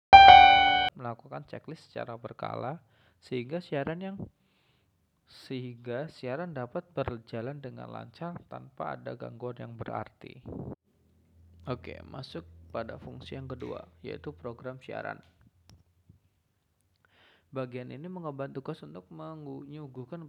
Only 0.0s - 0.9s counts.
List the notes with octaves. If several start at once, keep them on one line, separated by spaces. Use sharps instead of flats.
G5
F#5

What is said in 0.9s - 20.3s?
melakukan checklist secara berkala sehingga siaran yang sehingga siaran dapat berjalan dengan lancar tanpa ada gangguan yang berarti. Oke, masuk pada fungsi yang kedua, yaitu program siaran. Bagian ini mengemban tugas untuk menyuguhkan